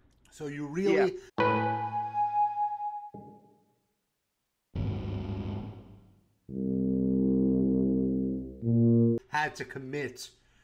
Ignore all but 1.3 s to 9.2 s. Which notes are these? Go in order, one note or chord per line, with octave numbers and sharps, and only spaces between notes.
A2 B4 G#5
D1 G1 G#2 F#3
C2
A#2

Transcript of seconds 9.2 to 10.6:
had to commit.